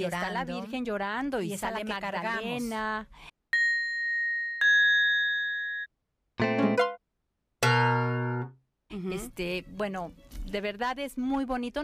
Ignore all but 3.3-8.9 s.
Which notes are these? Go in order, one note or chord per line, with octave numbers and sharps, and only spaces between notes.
A#6
G#6
A#2 A3 C4
G#3 C#4
B4 F5 C6
B2 A#4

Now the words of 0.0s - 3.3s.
llorando. Está la Virgen llorando y, Y sale Magdalena.